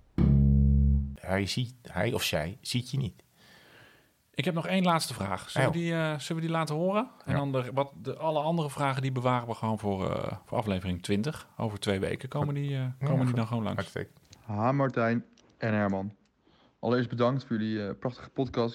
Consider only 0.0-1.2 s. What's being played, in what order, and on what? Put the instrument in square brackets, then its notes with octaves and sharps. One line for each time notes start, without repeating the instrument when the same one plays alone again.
[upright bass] C#2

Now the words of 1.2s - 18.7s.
Hij, ziet, hij of zij ziet je niet. Ik heb nog één laatste vraag. Zullen, we, Oh. die, eh, zullen we die laten horen? En Ja. dan de, wat, de, alle andere vragen die bewaren we gewoon voor, eh, voor aflevering 20. Over twee weken komen die, eh, komen die dan gewoon langs. Uitstekend. Ha, Martijn en Herman. Allereerst bedankt voor jullie prachtige podcast.